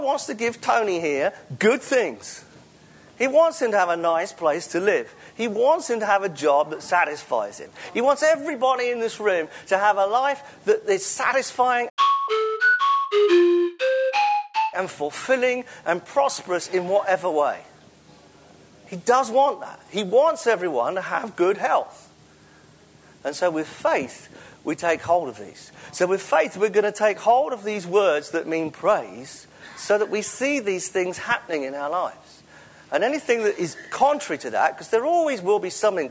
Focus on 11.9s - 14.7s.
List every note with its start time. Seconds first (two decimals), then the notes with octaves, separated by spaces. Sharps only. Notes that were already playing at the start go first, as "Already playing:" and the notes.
11.99 C#6
12.29 A4
12.60 F#6
12.79 C#6
13.12 G#4
13.29 F4
13.80 C5
14.13 G#5
14.55 A5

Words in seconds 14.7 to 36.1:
and fulfilling and prosperous in whatever way. He does want that. He wants everyone to have good health. And so, with faith, we take hold of these. So, with faith, we're going to take hold of these words that mean praise so that we see these things happening in our lives. And anything that is contrary to that, because there always will be something